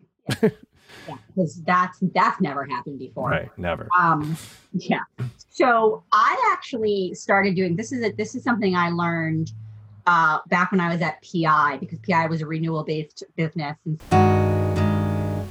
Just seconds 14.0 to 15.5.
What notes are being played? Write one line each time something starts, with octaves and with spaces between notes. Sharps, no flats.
G2 D#3 G#3 F#4
G2 D#3 G#3